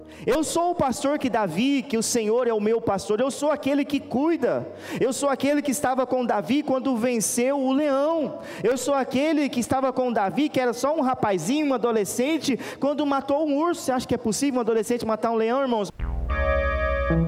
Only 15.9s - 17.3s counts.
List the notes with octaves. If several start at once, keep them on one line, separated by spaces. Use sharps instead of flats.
E1 B1
D2 C#5 D#5 D6
E3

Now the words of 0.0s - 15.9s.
Eu sou o pastor que Davi, que o Senhor é o meu pastor, eu sou aquele que cuida, eu sou aquele que estava com Davi quando venceu o leão, eu sou aquele que estava com Davi, que era só um rapazinho, um adolescente, quando matou um urso. Você acha que é possível um adolescente matar um leão, irmãos?